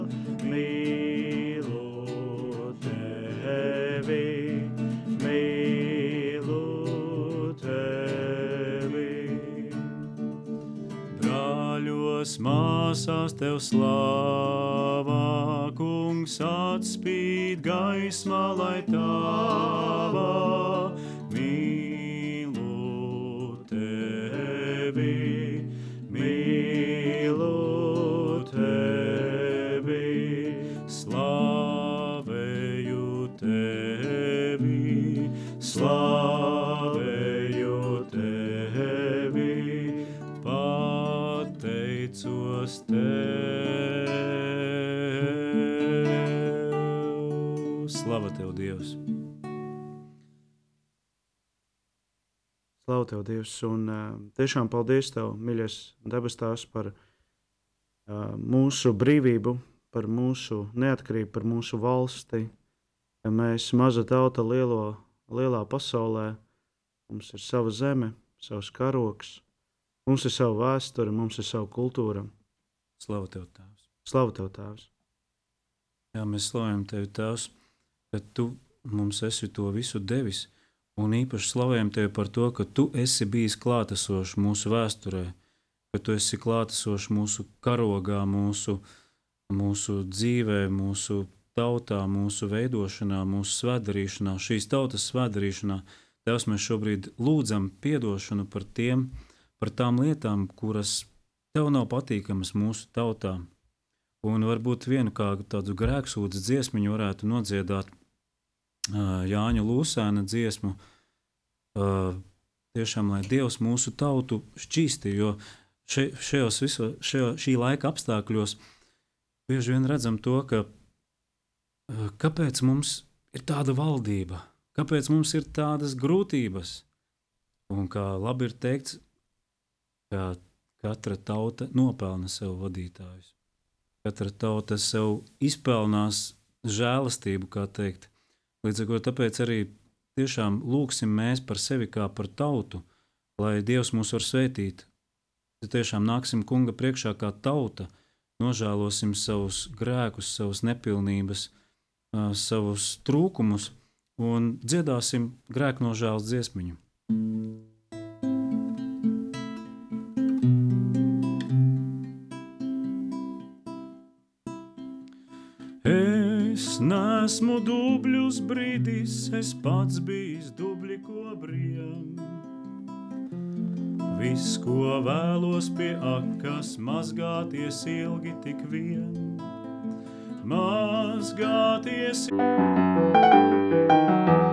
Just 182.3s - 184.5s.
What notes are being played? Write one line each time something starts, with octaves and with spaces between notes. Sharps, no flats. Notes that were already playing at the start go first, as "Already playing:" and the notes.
Already playing: G2
B3
F#2
F#2
E3
A3 G5
F#5
G2 G5
G2
E3
D#3 G5
F#3
E2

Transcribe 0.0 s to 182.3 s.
mīlu tevi, mīlu tevi. Brāļos, māsās tev slāvā, kungs atspīd gaisma, lai tava mīlu tev, Dievs, un tiešām paldies tev, mīļais debes tās, par mūsu brīvību, par mūsu neatkarību, par mūsu valsti, ka mēs maza tauta lielo lielā pasaulē mums ir sava zeme, savs karoks, mums ir sava vēsture, mums ir sava kultūra. Slavu Tev, Tēvs! Slavu Tev, Tēvs! Jā, mēs slavējam Tevi, Tēvs, ka Tu mums esi to visu devis, un īpaši slavējam Tevi par to, ka Tu esi bijis klātesošs mūsu vēsturē, ka Tu esi klātesošs mūsu karogā, mūsu, mūsu dzīvē, mūsu tautā, mūsu veidošanā, mūsu svētdarīšanā, šīs tautas svētdarīšanā. Tevs mēs šobrīd lūdzam atdošanu par, tiem, par tām lietām, kuras Tev nav patīkamas mūsu tautām Un varbūt vienu tādu grēksūdzu dziesmu varētu nodziedāt Jāņa Lūsēna dziesmu. Tiešām, lai Dievs mūsu tautu šķīsti, jo še, šajos viso, šajā, šī laika apstākļos bieži vien redzam to, ka kāpēc mums ir tāda valdība, kāpēc mums ir tādas grūtības. Un kā labi ir teikts, ka katra tauta nopelna sev vadītājus. Katra tauta sev izpelnās žēlastību, kā teikt. Līdz ar to tāpēc arī tiešām lūgsim mēs par sevi kā par tautu, lai Dievs mūs var svētīt. Tad tiešām nāksim kunga priekšā kā tauta, nožēlosim savus grēkus, savus nepilnības, savus trūkumus un dziedāsim grēku nožēlas dziesmiņu. Es nesmu dubļus brīdis, es pats bijis dubļi kobriem. Viss, ko vēlos pie akas, mazgāties ilgi tik vien. Mazgāties